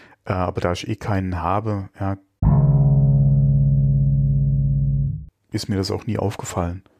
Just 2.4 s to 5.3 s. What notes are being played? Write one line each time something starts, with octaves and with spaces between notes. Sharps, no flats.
G#1 C#2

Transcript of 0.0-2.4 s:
Äh, aber da ich eh keinen habe, ja,